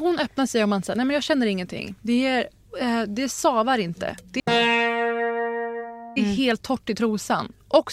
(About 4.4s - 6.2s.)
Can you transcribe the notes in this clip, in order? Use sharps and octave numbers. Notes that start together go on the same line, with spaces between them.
A#3